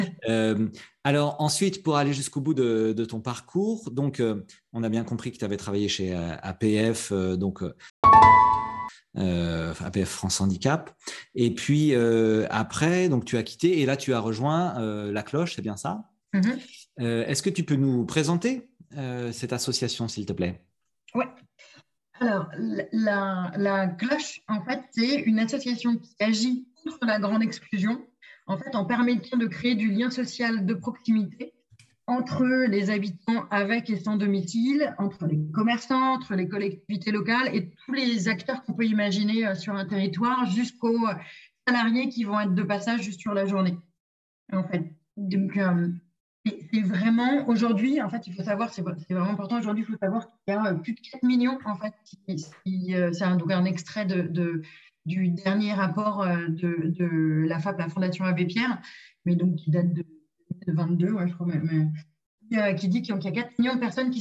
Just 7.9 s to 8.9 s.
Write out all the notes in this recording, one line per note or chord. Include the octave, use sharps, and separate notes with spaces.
C#6
A5
B5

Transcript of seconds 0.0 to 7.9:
euh, alors ensuite, pour aller jusqu'au bout de, de, ton parcours, donc euh, on a bien compris que tu avais travaillé chez euh, APF, euh, donc